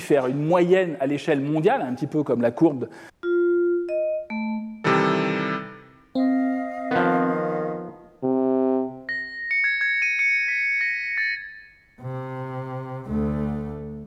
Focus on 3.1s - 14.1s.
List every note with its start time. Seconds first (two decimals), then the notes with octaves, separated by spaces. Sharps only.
3.23 F4
3.89 D#5
4.30 A3
4.84 C3 D#3 E3 G3 A4
6.15 C4 D#5 F5
6.91 D#3 F3 B3
8.23 C3
9.09 A#6
9.51 C#7
9.64 G#6
9.81 G#6
10.02 D#7
10.19 C#7
10.48 B6
10.81 A#6
11.18 A6
12.01 C3
13.08 D2 A3